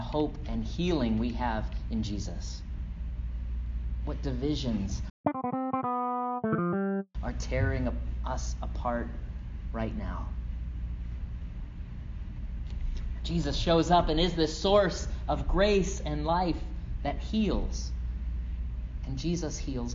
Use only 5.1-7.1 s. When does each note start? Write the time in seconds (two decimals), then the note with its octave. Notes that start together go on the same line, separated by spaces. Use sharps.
5.26 D4
5.34 C4
5.44 B3
5.53 C4
5.73 C4
5.84 B3
6.44 A3
6.52 E3
6.58 F3
6.73 G3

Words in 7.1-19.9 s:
are tearing us apart right now? Jesus shows up and is this source of grace and life that heals. And Jesus heals